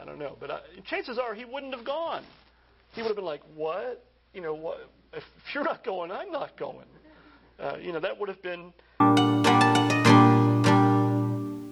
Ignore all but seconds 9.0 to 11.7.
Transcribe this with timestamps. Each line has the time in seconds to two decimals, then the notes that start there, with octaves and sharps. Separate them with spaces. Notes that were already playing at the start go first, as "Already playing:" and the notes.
Already playing: A#2 G3 D4 A5
9.17 F#5
9.44 A#2 G3 D4 F#5
9.61 A5
9.75 F#5
9.90 D#5
10.05 A#2 G3 D4 C6
10.64 A#2 G3 D4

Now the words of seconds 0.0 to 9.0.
I don't know. But uh, chances are he wouldn't have gone. He would have been like, what? You know, what? If you're not going, I'm not going. Uh, you know, that would have been,